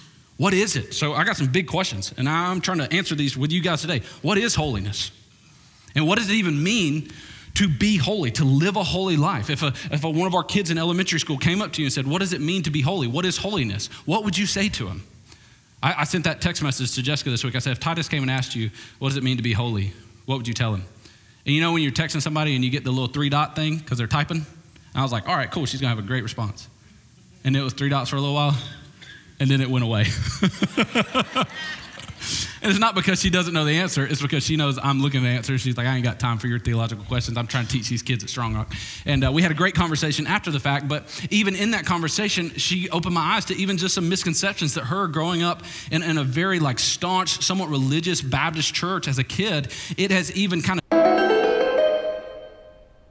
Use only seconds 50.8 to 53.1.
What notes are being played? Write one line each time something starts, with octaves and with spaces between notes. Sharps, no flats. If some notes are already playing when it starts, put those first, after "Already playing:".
E3 A3 C4 E4
F#4
G4
A4
B4
C5
D#5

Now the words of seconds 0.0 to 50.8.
What is it? So, I got some big questions, and I'm trying to answer these with you guys today. What is holiness? And what does it even mean to be holy, to live a holy life. If, a, if a, one of our kids in elementary school came up to you and said, What does it mean to be holy? What is holiness? What would you say to him? I, I sent that text message to Jessica this week. I said, If Titus came and asked you, What does it mean to be holy? What would you tell him? And you know when you're texting somebody and you get the little three dot thing because they're typing? I was like, all right, cool, she's going to have a great response. And it was three dots for a little while, and then it went away. And it's not because she doesn't know the answer, it's because she knows I'm looking at the answer. She's like, I ain't got time for your theological questions. I'm trying to teach these kids at Strong Rock. And uh, we had a great conversation after the fact, but even in that conversation, she opened my eyes to even just some misconceptions that her growing up in, in a very like staunch, somewhat religious Baptist church as a kid, it has even kind